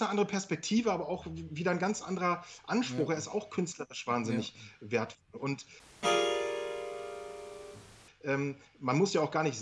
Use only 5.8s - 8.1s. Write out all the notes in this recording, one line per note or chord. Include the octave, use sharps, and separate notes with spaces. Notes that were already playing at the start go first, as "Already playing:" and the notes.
G3 F4 G#4 A#4 D5 G#5